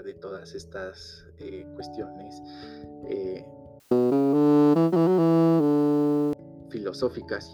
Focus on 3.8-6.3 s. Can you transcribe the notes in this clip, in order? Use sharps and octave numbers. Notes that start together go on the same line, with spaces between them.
B2
C#3
D3
E3
F#3
E3
F#3
E3
D3